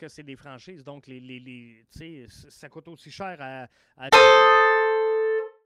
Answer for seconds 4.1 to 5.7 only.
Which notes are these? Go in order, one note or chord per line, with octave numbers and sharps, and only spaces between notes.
A4 C5 D#6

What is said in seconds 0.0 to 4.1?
que c'est des franchises. Donc, les, les, ça coûte aussi cher à,